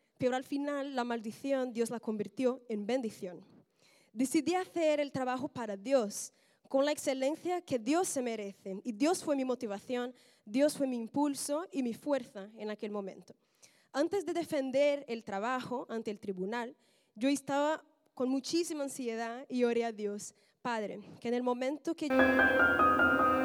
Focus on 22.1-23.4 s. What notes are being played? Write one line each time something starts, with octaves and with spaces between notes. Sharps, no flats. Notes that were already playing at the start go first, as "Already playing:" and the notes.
Already playing: C4
G#6
G6
F6
C4 D#6
F6
D#6